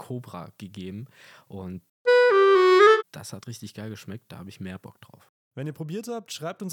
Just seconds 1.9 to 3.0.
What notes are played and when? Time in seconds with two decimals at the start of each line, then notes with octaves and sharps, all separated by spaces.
2.07 B4
2.31 G4
2.55 F#4
2.80 G#4
2.87 A4